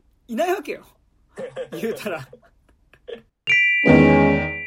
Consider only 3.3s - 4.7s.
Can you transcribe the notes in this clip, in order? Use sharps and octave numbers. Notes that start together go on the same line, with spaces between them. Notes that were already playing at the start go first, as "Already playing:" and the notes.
B6 D7 F7
E2 D#3 G#3 B3 C#4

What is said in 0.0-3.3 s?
いないわけよ。言うたら。